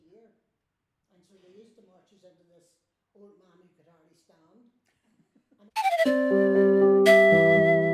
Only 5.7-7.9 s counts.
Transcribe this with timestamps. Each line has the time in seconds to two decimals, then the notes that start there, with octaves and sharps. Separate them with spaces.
5.76 A5
5.83 G5
5.91 F5
5.97 E5
6.05 C4 D5
6.31 G3
6.55 G3
6.81 G4
7.06 G3 E5
7.32 E3
7.57 E3